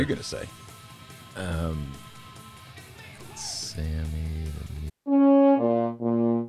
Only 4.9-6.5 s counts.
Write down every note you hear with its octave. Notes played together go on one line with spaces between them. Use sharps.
C#4
A#2
A#2